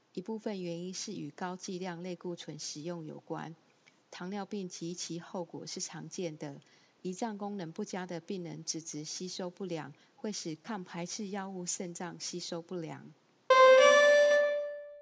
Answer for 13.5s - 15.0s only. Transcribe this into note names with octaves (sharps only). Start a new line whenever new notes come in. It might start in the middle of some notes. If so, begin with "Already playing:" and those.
Already playing: C5
D5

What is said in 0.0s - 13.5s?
一部分原因是与高剂量类固醇使用有关。糖尿病及其后果是常见的。胰脏功能不佳的病人脂质吸收不良，会使抗排斥药物肾脏吸收不良。